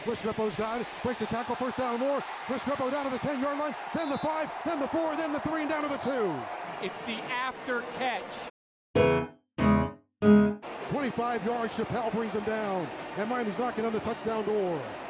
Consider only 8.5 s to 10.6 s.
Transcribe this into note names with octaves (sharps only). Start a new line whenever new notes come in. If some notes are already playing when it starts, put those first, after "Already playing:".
E2 C#3 E3 B3
E2 C#3 G#3
E2 C#3 G#3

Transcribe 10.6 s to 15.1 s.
25 yards. Chappell brings him down. And Miami's knocking on the touchdown door.